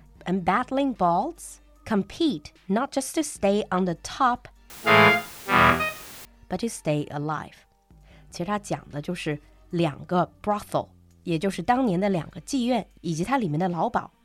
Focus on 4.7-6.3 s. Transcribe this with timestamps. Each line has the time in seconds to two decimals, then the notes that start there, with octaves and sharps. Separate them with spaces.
4.86 A2 E3 G#3 F5
5.48 E2 B2 G3
5.79 D#5